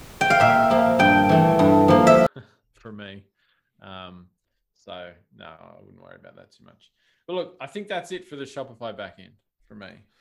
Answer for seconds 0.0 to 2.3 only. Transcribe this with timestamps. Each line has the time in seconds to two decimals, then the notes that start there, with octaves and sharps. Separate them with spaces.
0.21 G5
0.30 F5
0.40 A#2 E5
0.70 F3 A#3
0.99 G2 G5
1.29 E3 A3
1.59 G2
1.88 F3 A#3
2.07 E5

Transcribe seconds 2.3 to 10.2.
for me. Um, so no, I wouldn't worry about that too much. But look, I think that's it for the Shopify backend for me.